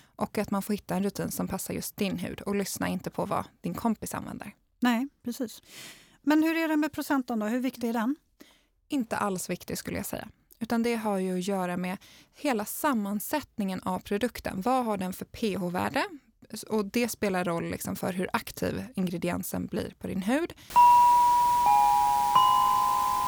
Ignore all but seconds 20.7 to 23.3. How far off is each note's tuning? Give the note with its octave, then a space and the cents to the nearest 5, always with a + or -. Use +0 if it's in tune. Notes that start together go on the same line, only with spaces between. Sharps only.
B5 -35
G#5 -5
C6 -40